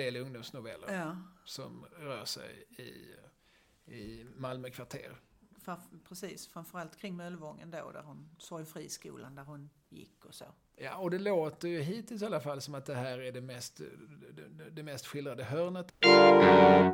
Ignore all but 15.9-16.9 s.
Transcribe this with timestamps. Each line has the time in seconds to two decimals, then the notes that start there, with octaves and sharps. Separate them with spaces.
16.04 D3 G3 F4 A#4 F5
16.42 F#2 F#4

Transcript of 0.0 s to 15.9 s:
del ungdomsnoveller. Ja. Som rör sig i, i Malmö kvarter. För, precis, framförallt kring Möllevången då, där hon, Sorgfriskolan, där hon gick och så. Ja, och det låter ju hittills i alla fall som att det här är det mest, det, det mest skildrade hörnet